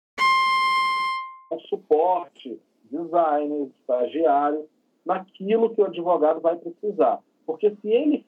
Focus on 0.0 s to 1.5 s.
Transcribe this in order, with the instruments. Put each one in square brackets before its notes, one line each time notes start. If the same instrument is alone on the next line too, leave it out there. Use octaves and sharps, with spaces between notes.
[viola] C6